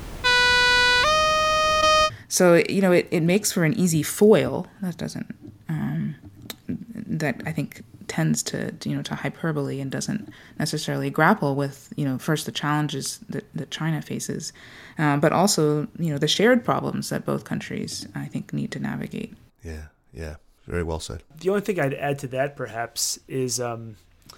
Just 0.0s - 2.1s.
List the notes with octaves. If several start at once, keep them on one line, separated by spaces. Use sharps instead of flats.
B4
D#5
D#5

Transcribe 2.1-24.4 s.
So, you know, it, it makes for an easy foil. That doesn't, um, that I think tends to, you know, to hyperbole and doesn't necessarily grapple with, you know, first the challenges that, that China faces, uh, but also, you know, the shared problems that both countries, I think, need to navigate. Yeah, yeah. Very well said. The only thing I'd add to that, perhaps, is um,